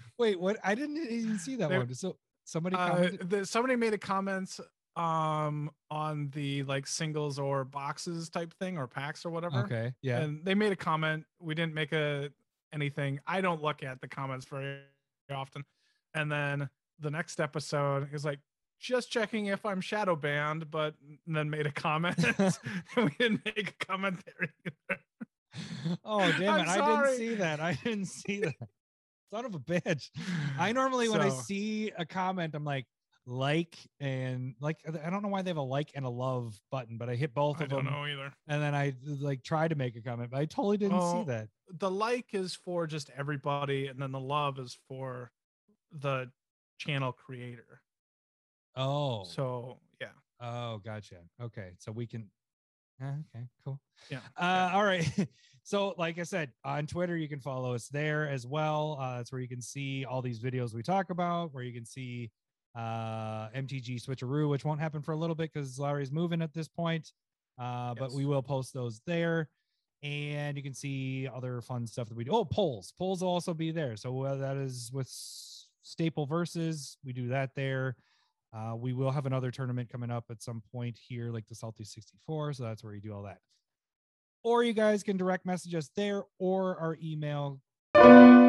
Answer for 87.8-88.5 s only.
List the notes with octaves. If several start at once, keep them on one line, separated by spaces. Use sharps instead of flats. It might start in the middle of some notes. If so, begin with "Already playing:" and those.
B3 F4 B4 D5